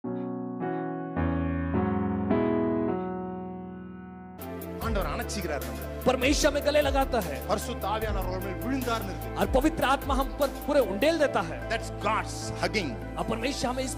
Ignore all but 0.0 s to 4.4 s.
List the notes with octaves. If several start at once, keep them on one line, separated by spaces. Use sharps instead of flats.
B2 F#3 C#4
E3 C#4 F#4
E2 E3 C#4
G#2 F#3 C#4
B2 G#3 E4
F#3